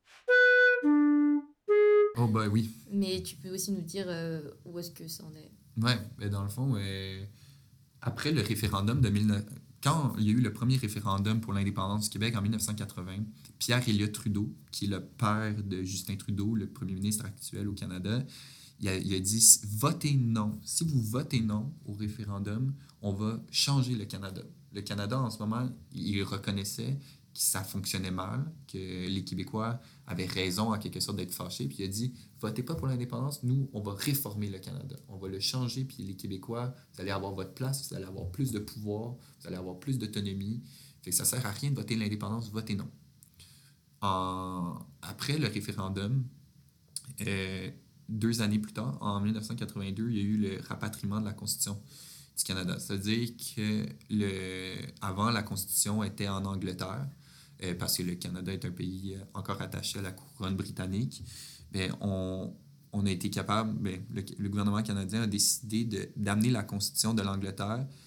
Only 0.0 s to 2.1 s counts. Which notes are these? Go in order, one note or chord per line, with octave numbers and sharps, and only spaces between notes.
B4
D4
G#4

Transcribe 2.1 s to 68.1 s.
Oh, bah oui. Mais tu peux aussi nous dire où est-ce que ça en est. Ouais, mais dans le fond, après le référendum de 19 quand il y a eu le premier référendum pour l'indépendance du Québec en 1980, Pierre Elliott Trudeau, qui est le père de Justin Trudeau, le premier ministre actuel au Canada, il a, dit votez non. Si vous votez non au référendum, on va changer le Canada. Le Canada, en ce moment, il reconnaissait que ça fonctionnait mal, que les Québécois avaient raison en quelque sorte d'être fâchés. Puis il a dit votez pas pour l'indépendance, nous, on va réformer le Canada. On va le changer, puis les Québécois, vous allez avoir votre place, vous allez avoir plus de pouvoir, vous allez avoir plus d'autonomie. Fait que ça sert à rien de voter l'indépendance, votez non. Après le référendum, euh, deux années plus tard, en 1982, il y a eu le rapatriement de la Constitution du Canada. C'est-à-dire que le... avant, la Constitution était en Angleterre. Euh, parce que le Canada est un pays euh, encore attaché à la couronne britannique, ben, on, a été capable, ben, le, gouvernement canadien a décidé d'amener la Constitution de l'Angleterre,